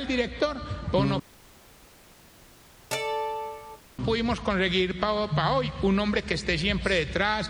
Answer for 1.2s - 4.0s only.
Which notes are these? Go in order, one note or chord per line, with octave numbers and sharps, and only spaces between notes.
A4 D5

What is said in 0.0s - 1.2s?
el director. O no